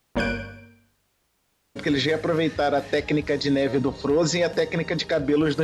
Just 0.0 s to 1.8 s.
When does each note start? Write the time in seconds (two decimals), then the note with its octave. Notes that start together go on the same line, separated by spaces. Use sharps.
0.16 G1 A#3 C#5 F#6 G6 D7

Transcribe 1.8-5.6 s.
Porque eles reaproveitaram a técnica de neve do Frozen e a técnica de cabelos do